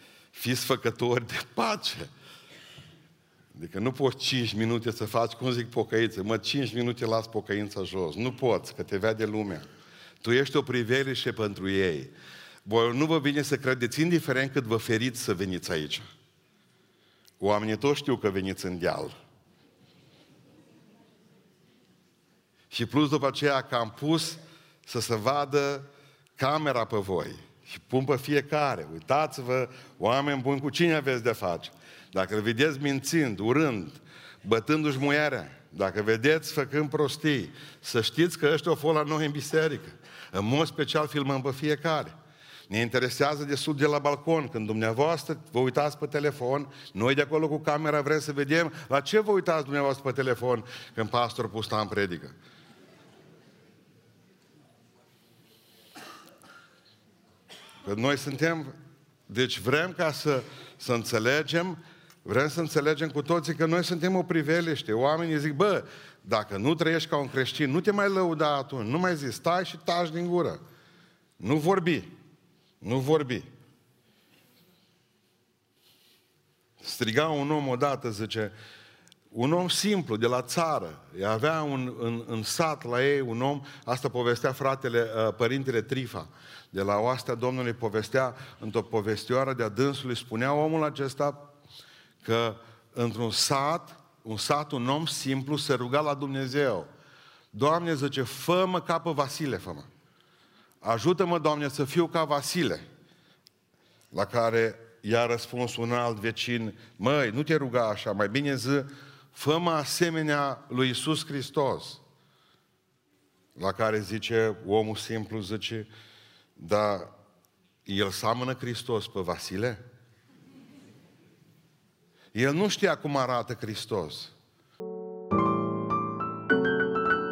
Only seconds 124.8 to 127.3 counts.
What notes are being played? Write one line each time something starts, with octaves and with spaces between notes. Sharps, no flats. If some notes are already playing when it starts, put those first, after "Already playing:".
Already playing: F#3 A3
A2 E3 G3 D6
C6
D6
D6
E6
C3 F#3 A3 F#6
G6
F#6
E6
E6
F#6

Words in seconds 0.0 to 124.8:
fiți făcători de pace. Adică nu poți 5 minute să faci, cum zic, pocăință. Mă, 5 minute las pocăința jos. Nu poți, că te vede lumea. Tu ești o priveliște pentru ei. Voi nu vă vine să credeți, indiferent cât vă feriți să veniți aici. Oamenii toți știu că veniți în deal. Și plus după aceea că am pus să se vadă camera pe voi. Și pun pe fiecare. Uitați-vă, oameni buni, cu cine aveți de face. Dacă îl vedeți mințind, urând, bătându-și muierea, dacă vedeți făcând prostii, să știți că ăștia o fost la noi în biserică. În mod special filmăm pe fiecare. Ne interesează de sud de la balcon. Când dumneavoastră vă uitați pe telefon, noi de acolo cu camera vrem să vedem la ce vă uitați dumneavoastră pe telefon când pastor pusta în predică. Că noi suntem, deci vrem ca să, să înțelegem, vrem să înțelegem cu toții că noi suntem o priveliște. Oamenii zic, bă, dacă nu trăiești ca un creștin, nu te mai lăuda atunci, nu mai zici, stai și taci din gură. Nu vorbi. Nu vorbi. Striga un om odată, zice, un om simplu, de la țară. Avea un, în, în sat la ei un om, asta povestea fratele, uh, părintele Trifa, de la oastea Domnului povestea, într-o povestioară de-a dânsului, spunea omul acesta că într-un sat, un sat, un om simplu se ruga la Dumnezeu. Doamne, zice, fă-mă ca pe Vasile, fă-mă. Ajută-mă, Doamne, să fiu ca Vasile. La care i-a răspuns un alt vecin, măi, nu te ruga așa, mai bine zi, fă-mă asemenea lui Isus Hristos. La care zice, omul simplu zice, dar el seamănă Hristos pe Vasile? El nu știa cum arată Hristos,